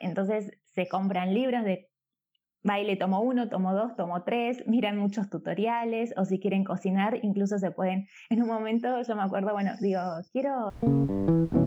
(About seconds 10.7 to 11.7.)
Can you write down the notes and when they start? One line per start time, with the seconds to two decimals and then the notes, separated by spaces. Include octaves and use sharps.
10.82 C#3 A#3
11.09 G2
11.28 E3
11.52 D#1 B2 E3 C#4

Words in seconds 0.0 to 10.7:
entonces se compran libros de baile tomo uno, tomo dos, tomo tres, miran muchos tutoriales o si quieren cocinar, incluso se pueden, en un momento yo me acuerdo, bueno, digo, quiero